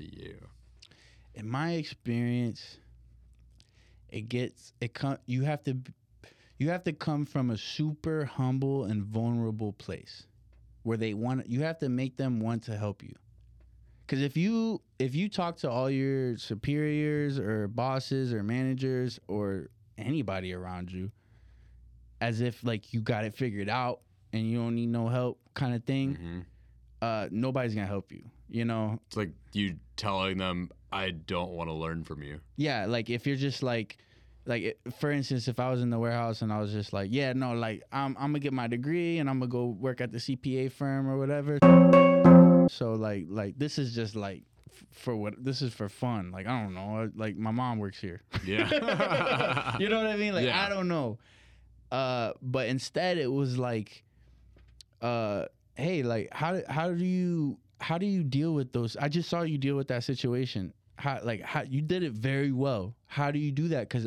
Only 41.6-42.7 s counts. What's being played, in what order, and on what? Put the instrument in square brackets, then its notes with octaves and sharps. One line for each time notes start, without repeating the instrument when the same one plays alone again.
[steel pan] F3 C4 C#5
C#5
F3 C4